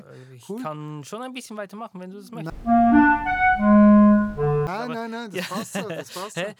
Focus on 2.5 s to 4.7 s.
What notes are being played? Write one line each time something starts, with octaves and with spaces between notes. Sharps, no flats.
A#3
D4
F#5
G#3
D3